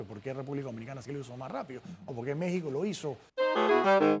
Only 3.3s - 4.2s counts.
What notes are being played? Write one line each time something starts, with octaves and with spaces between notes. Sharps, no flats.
D#4 C5
A3 F4 G4 G#4 B4 C#5
B2 E4 F#4 G#4
G3
G#2 D#3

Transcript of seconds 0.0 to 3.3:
¿Por qué República Dominicana sí lo hizo más rápido? ¿O por qué México lo hizo?